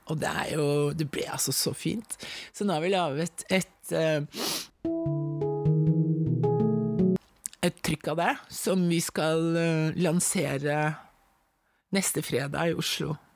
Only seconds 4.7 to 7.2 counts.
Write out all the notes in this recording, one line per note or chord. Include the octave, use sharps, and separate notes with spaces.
E4
D3
G#4
D#3
E3
B2
G#4
A3
F#3